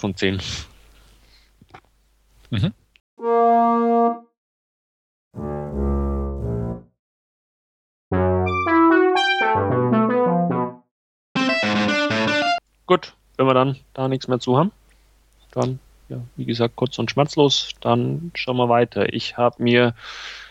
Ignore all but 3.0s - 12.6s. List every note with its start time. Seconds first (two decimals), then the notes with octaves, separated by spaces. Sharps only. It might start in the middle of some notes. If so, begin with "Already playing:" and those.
3.20 A#3
5.36 D2
5.74 C#2
6.40 A#1
8.11 F#2
8.46 D6
8.66 E4
8.90 F#4
9.15 G5
9.41 A3
9.55 G2
9.70 B2
9.91 A3
10.08 B3
10.26 F3
10.49 B2
11.36 C4
11.49 E5
11.63 G#2
11.75 G#2
11.88 D4
12.10 A2
12.28 D4
12.42 F5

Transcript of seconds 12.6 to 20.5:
Gut, wenn wir dann da nichts mehr zu haben, dann, ja, wie gesagt, kurz und schmerzlos, dann schauen wir weiter. Ich habe mir